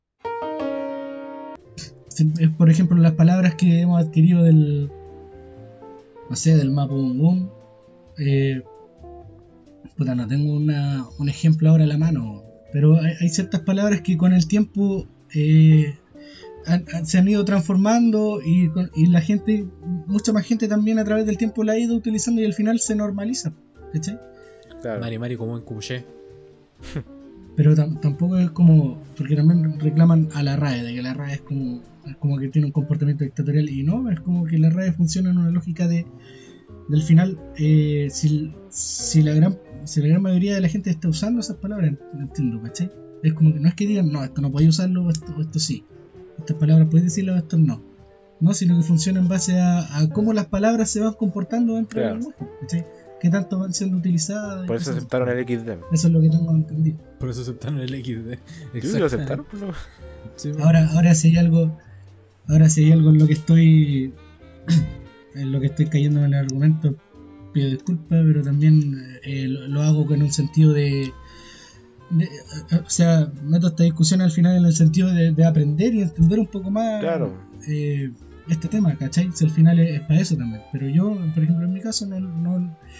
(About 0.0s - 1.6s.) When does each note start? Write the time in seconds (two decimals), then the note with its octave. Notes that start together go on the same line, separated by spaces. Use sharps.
0.25 A#4
0.42 D#4
0.60 C#4